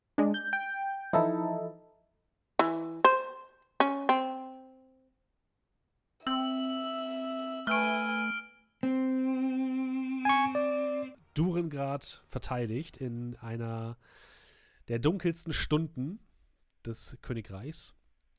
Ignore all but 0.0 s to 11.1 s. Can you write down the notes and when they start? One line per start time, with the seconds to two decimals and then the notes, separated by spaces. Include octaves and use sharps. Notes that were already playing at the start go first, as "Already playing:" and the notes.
0.18 G#3 D4
0.34 G6
0.53 G5
1.13 E3 F3 D#4 E4 A4
2.59 E3
3.04 C5
3.80 C#4
4.09 C4
6.27 C4 E5 E6 F#7
7.67 A3 B4 G#5 F6 D7
8.83 C4
10.25 G#5 C#6
10.55 D5